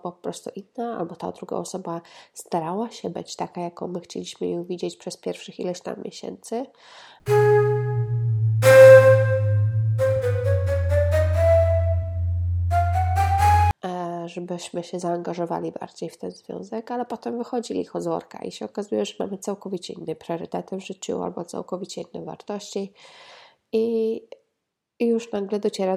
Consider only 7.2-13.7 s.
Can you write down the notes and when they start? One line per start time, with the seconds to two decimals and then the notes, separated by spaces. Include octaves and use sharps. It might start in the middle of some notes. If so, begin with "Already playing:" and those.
7.28 B2 G#4
7.96 A#2
8.29 A2
8.63 A#2 C5
8.97 A2
9.32 G#2
9.65 A2
9.99 G#2 C5
10.16 G#2
10.22 B4
10.34 G2
10.45 C#5
10.50 F#2
10.67 F2 C#5
10.90 D5
11.12 D#5
11.35 E5
12.03 F2
12.71 F5
12.94 F#5
13.16 G5
13.39 F2 G#5